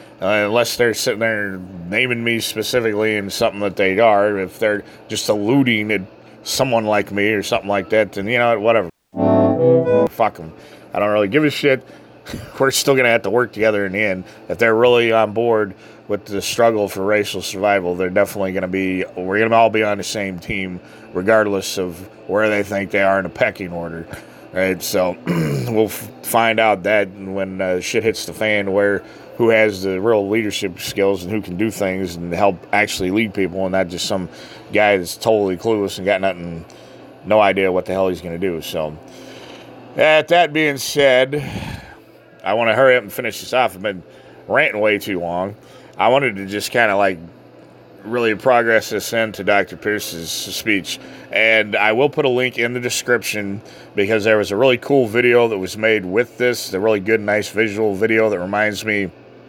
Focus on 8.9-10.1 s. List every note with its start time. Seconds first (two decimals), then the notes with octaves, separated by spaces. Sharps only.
9.15 G#2 F#3 A3 C4 D4
9.53 C3 E3
9.85 E2 A2 G#3 B4